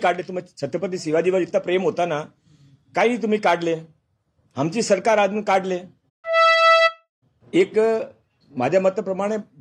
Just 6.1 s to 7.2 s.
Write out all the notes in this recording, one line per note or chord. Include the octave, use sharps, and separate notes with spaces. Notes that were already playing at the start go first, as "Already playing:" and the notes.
E5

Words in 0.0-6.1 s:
काढले? तुम्ही छत्रपती शिवाजीवर इतका प्रेम होता ना. काही तुम्ही काढले आमची सरकार अजून काढले.